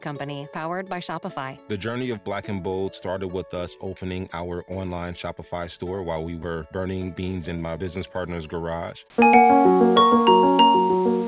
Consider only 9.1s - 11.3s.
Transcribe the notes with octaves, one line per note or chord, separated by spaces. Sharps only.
A#3 G#5
A#3 F#5
C#4
F#3
A#3
A#4 C#6
A#3
F#3 A#5
C#4
A#3 A#5
F#3
F#3
A#3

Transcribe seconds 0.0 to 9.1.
company powered by Shopify. The journey of Black and Bold started with us opening our online Shopify store while we were burning beans in my business partner's garage.